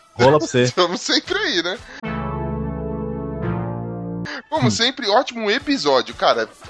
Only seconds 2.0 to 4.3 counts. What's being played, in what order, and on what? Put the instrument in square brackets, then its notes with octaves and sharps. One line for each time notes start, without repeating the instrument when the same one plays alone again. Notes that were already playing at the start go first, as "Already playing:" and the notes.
[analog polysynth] C#2 C#3 E3 A3 A4
A#1 A#2 F3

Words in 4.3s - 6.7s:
Como sempre, ótimo episódio, cara.